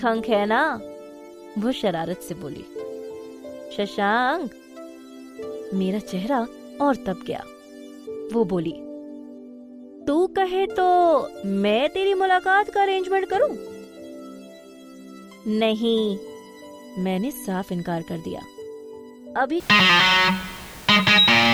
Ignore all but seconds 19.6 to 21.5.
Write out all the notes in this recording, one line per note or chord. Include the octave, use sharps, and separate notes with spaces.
G#3
F#3
F3
F#3
G#3
G#3
A#2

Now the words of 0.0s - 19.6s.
अंक है ना? वो शरारत से बोली। शशांक! मेरा चेहरा और तप गया। वो बोली तू कहे तो मैं तेरी मुलाकात का अरेंजमेंट करूँ? नहीं, मैंने साफ़ इनकार कर दिया। अभी